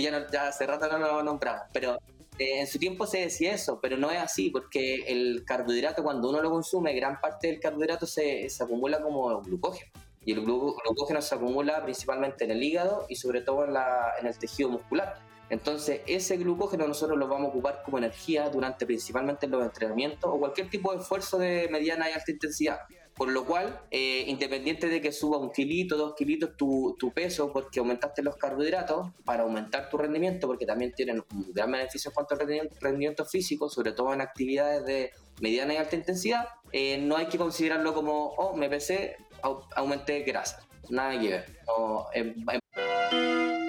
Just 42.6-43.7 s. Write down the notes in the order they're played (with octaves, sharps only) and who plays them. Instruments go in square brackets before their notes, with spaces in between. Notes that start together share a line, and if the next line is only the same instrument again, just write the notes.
[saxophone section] D#2 G3 B4 [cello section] F5
[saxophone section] B3 [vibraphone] E4